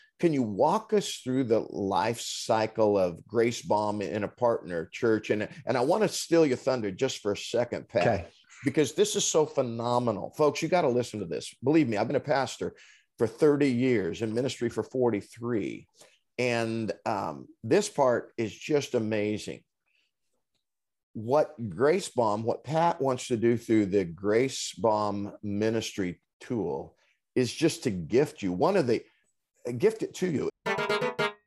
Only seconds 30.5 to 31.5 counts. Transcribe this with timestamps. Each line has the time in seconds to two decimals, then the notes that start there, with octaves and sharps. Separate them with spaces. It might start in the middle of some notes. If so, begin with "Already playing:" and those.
30.66 G3 A3
30.78 G#3 A#3
30.89 G#3 A#3
31.01 A3 B3
31.19 G#3 A#3